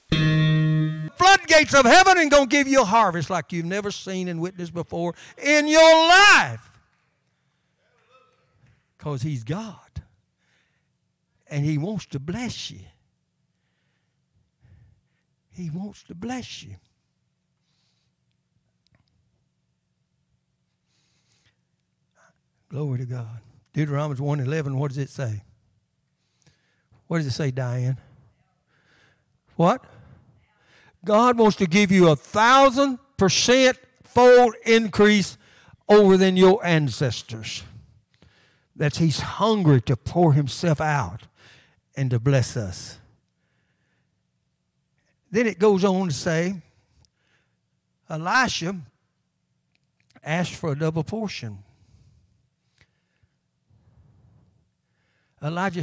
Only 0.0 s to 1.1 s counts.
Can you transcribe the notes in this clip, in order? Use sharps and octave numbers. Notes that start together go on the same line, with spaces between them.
D#3